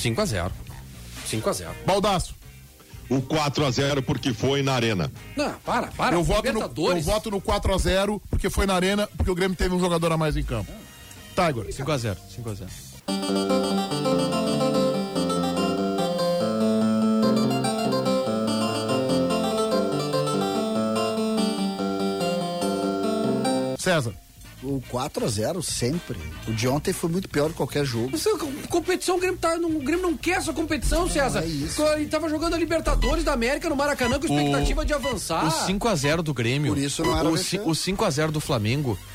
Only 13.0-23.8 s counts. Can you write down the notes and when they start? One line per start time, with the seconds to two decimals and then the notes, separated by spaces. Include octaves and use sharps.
13.08 G3 D4
13.23 D4
13.29 G2
13.36 D4
13.50 G3 C4
13.64 D4
13.70 G3
13.78 G4
13.91 D3 D4
14.05 C4
14.12 F2
14.19 D4
14.32 A3 F4
14.47 D4
14.53 D3
14.60 C4
14.74 G3 C4
14.94 G3
15.16 F2 D4
15.30 A4
15.36 F2
15.43 G4
15.57 G2 F4
15.78 G2
15.98 F3 G4
16.19 F3 C5
16.41 A2
16.61 A3
16.82 A2
17.02 A2
17.23 C2 C5
17.37 D5
17.43 C2
17.51 F5
17.64 A3 G5
17.78 F5
17.85 C2
17.92 C5
18.06 G3 C4
18.27 A2
18.47 A2 D4
18.61 F4
18.68 A2
18.75 D4
18.89 C3 F4
19.09 F2 D4
19.30 A3 F4
19.44 G4
19.51 A3
19.58 A4
19.71 G2 C5
19.92 D3
20.00 D5
20.13 D3 C5
20.27 A4
20.34 G2
20.41 G4
20.55 A3
20.76 A2
20.96 A3 F4
21.17 A3
21.37 G3 D4
21.58 G3
21.79 G2
22.00 G3
22.20 F3 F5
22.41 F3
22.62 G2 A5
22.83 G2
23.03 A3
23.24 C2
23.45 C3 G5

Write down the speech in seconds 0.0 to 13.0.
5 a 0 5 a 0 Baldaço. O 4 a 0 porque foi na arena. Não, para, para. Eu voto, no, eu voto no 4 a 0 porque foi na arena, porque o Grêmio teve um jogador a mais em campo. Tiger. 5x0. 5x0.